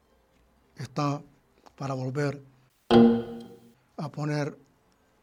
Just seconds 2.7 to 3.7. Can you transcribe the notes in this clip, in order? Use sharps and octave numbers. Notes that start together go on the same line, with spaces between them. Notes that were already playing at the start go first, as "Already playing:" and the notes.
A#2 D#3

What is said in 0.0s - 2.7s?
está para volver